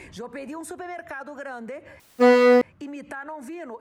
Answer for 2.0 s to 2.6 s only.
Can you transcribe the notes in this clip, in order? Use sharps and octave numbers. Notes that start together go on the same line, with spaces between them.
B3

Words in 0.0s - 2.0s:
Eu pedi um supermercado grande